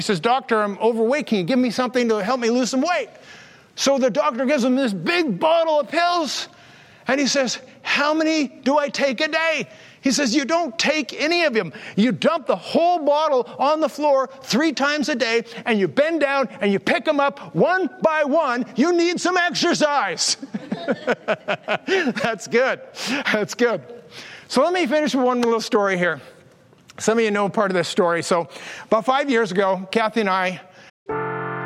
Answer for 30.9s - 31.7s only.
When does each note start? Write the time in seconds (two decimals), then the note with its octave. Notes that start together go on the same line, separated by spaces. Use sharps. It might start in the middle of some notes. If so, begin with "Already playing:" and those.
31.08 C3 F3 D4 F4 A4